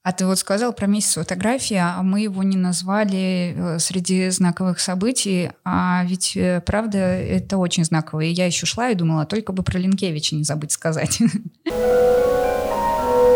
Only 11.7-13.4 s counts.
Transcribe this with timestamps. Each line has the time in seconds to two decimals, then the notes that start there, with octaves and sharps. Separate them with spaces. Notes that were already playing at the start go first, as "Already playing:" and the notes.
Already playing: A2 E3 G#3 B4 E5
11.83 F#5
11.90 C3 F5
12.16 C#4 F#5
12.43 G#3 G5
12.71 G#3 A#5
12.98 B2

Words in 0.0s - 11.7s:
А ты вот сказал про месяц фотографии, а мы его не назвали э, среди знаковых событий, а ведь, э, правда, это очень знаково. И я еще шла и думала, только бы про Линкевича не забыть сказать.